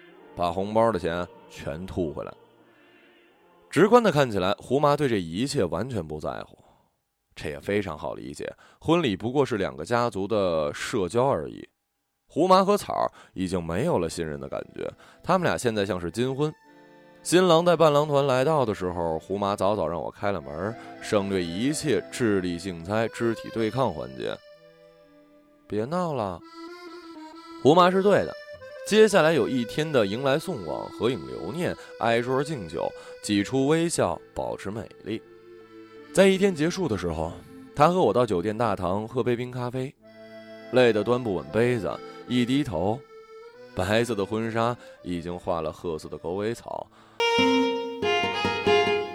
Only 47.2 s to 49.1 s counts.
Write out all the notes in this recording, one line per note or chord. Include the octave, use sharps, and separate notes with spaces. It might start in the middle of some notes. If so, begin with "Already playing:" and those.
Already playing: A#4
C4
F4 G#4
A#4
G#4
A#4
F4 G#4
G#4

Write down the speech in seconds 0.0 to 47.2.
把红包的钱全吐回来。直观的看起来，胡麻对这一切完全不在乎，这也非常好理解。婚礼不过是两个家族的社交而已。胡麻和草已经没有了信任的感觉，他们俩现在像是金婚。新郎带伴郎团来到的时候，胡麻早早让我开了门，省略一切智力竞猜、肢体对抗环节。别闹了，胡麻是对的。接下来有一天的迎来送往、合影留念、挨桌敬酒、挤出微笑、保持美丽。在一天结束的时候，他和我到酒店大堂喝杯冰咖啡，累得端不稳杯子，一低头，白色的婚纱已经化了褐色的狗尾草，